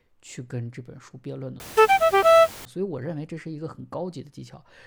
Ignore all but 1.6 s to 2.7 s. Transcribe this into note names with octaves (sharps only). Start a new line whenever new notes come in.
A4
G5
E5
G4
E5